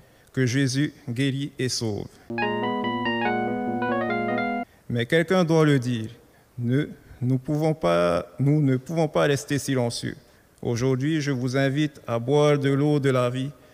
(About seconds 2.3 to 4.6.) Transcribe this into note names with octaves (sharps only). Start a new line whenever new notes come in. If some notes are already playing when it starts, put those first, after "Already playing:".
Already playing: A#2
G#5
G#3 A#5
B3 B5
A#2 B5
A#2 A#5
G#5
G#3 F#5
B3
A#2
B4
A#2 C#5
D#5
G#3 F5
B3 D#5
F5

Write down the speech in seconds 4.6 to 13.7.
Mais quelqu'un doit le dire. Nous, nous ne pouvons pas rester silencieux. Aujourd'hui, je vous invite à boire de l'eau de la vie